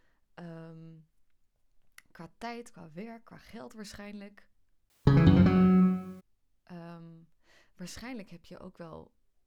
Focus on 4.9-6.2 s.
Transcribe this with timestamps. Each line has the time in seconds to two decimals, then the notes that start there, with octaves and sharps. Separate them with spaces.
5.07 C#3
5.17 E3
5.26 F#2
5.36 F3
5.46 F#3